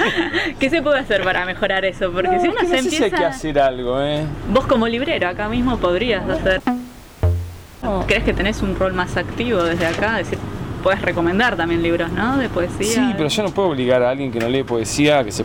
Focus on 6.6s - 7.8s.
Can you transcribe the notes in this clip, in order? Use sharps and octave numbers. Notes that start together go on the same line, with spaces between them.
B3
F2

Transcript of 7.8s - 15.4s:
No. ¿Crees que tenés un rol más activo desde acá? Es decir, puedes recomendar también libros, ¿no? De poesía. Sí, pero yo no puedo obligar a alguien que no lee poesía a que se